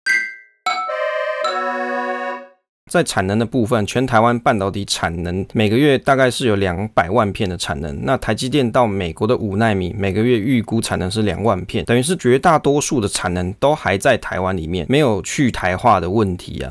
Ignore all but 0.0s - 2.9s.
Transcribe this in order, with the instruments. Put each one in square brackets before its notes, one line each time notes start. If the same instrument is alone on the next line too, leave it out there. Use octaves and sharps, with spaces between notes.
[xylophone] G6 B6 C7
F#5 E6
[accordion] C5 D5 D#5
[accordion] B3 F#4 C#5 [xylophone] E6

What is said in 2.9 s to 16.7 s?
在产能的部分，全台湾半导体产能每个月大概是有两百万片的产能。那台积电到美国的五奈米每个月预估产能是两万片，等于是绝大多数的产能都还在台湾里面，没有去台化的问题啊。